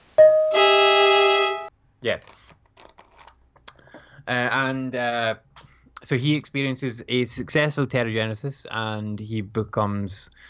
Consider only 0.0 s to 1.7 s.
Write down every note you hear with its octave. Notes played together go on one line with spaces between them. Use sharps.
D#5
G4 G#4 E5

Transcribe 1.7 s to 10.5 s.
yeah. Uh, and uh, so he experiences a successful Terrigenesis and he becomes